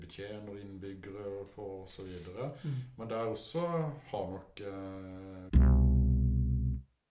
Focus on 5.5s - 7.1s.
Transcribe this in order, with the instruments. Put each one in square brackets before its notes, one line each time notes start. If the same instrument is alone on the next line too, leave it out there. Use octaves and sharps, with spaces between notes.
[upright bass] C2 B2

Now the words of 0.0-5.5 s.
betjener innbyggere på osv. Mm. Men der også har nok eh,